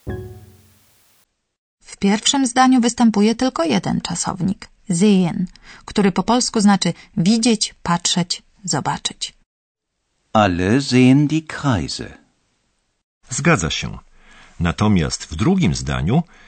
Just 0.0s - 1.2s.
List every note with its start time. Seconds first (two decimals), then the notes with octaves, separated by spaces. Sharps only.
0.07 C#2 F#2 A2 G#3 F#4 G#6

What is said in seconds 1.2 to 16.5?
W pierwszym zdaniu występuje tylko jeden czasownik sehen, który po polsku znaczy widzieć, patrzeć, zobaczyć. Alle sehen die Kreise. Zgadza się. Natomiast w drugim zdaniu